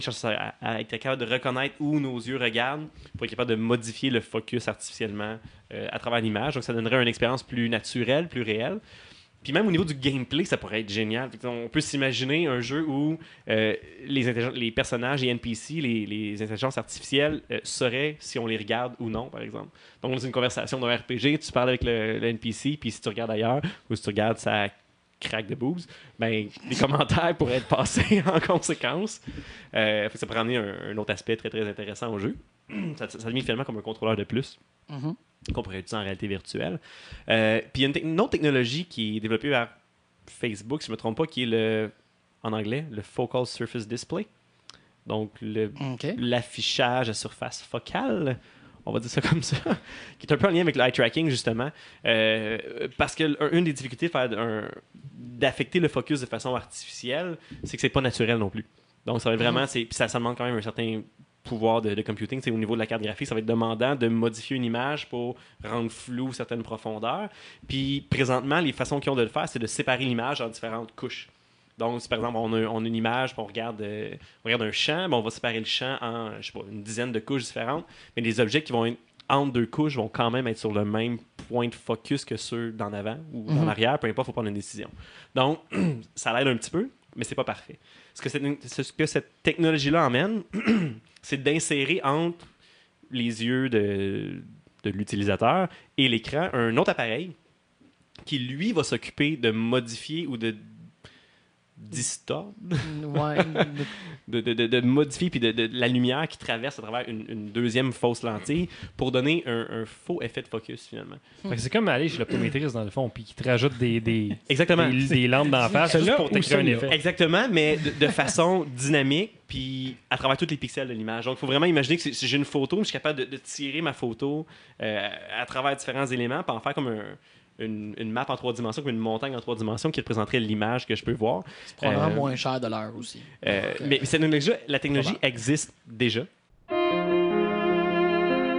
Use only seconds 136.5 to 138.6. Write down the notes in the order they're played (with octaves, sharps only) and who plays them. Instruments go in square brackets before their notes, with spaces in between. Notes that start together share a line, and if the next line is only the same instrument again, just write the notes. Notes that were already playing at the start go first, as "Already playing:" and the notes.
[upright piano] D#4 [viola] F4
[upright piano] F3
[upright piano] F3 [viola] F4
[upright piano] G#3
D#4
F3
F3
G#3
C4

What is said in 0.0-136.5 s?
qui cherchent à, à être capable de reconnaître où nos yeux regardent pour être capable de modifier le focus artificiellement euh, à travers l'image. Donc, ça donnerait une expérience plus naturelle, plus réelle. Puis même au niveau du gameplay, ça pourrait être génial. On peut s'imaginer un jeu où euh, les, personnages, les NPC, les, intelligences artificielles euh, sauraient si on les regarde ou non, par exemple. Donc, dans une conversation d'un RPG, tu parles avec le, NPC, puis si tu regardes ailleurs, ou si tu regardes ça craque de boobs, ben, les commentaires pourraient être passés en conséquence. Euh, ça pourrait amener un, un autre aspect très, très intéressant au jeu. ça, ça devient finalement comme un contrôleur de plus Mhm. Qu'on pourrait utiliser en réalité virtuelle? Euh, puis il y a une, autre technologie qui est développée par Facebook, si je ne me trompe pas, qui est le, en anglais, le Focal Surface Display. Donc, l'affichage à surface focale, on va dire ça comme ça, qui est un peu en lien avec l'eye tracking, justement. Euh, parce que une des difficultés de faire un- d'affecter le focus de façon artificielle, c'est que c'est pas naturel non plus. Donc, ça va vraiment, c'est, puis ça, ça demande quand même un certain pouvoir de, de computing. C'est au niveau de la carte graphique, ça va être demandant de modifier une image pour rendre flou certaines profondeurs. Puis, présentement, les façons qu'ils ont de le faire, c'est de séparer l'image en différentes couches. Donc, si par exemple, on a, on a une image, puis on regarde, euh, on regarde un champ, ben, on va séparer le champ en, je sais pas, une dizaine de couches différentes. Mais les objets qui vont être entre deux couches vont quand même être sur le même point de focus que ceux d'en avant ou d'en arrière, peu importe, il faut prendre une décision. Donc, ça l'aide un petit peu, mais c'est pas parfait. Ce que, cette- ce que cette technologie-là emmène, c'est d'insérer entre les yeux de, l'utilisateur et l'écran un autre appareil qui, lui, va s'occuper de modifier ou de distordre, Ouais. de, de, de, de modifier puis de, de- de la lumière qui traverse à travers une, une deuxième fausse lentille pour donner un, un faux effet de focus finalement. Fait que c'est comme aller chez l'optométriste dans le fond, puis qui te rajoute des, des, Exactement. des, des lampes d'en face juste pour ou t'écrire un effet. Exactement, mais de, de façon dynamique, puis à travers tous les pixels de l'image. Donc, il faut vraiment imaginer que si j'ai une photo, je suis capable de, de tirer ma photo euh, à travers différents éléments, puis en faire comme un- une, une map en trois dimensions, comme une montagne en trois dimensions qui représenterait l'image que je peux voir. Probablement Euh, moins cher de l'heure aussi. Euh, Donc, euh, mais cette technologie, la technologie existe déjà.